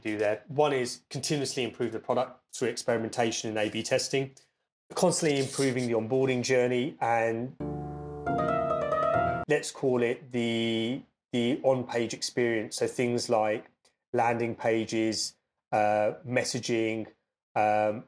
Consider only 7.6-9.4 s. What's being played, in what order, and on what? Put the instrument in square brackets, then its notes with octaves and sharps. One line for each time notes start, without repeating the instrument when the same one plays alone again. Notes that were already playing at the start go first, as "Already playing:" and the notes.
Already playing: [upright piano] D2 D3 F3 A3 D4
[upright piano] E2 C#3 F3 A#3 [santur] F5
[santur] D#5
E5
D#5
D5
D#5
E5
[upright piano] F1 E2 B2 [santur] F5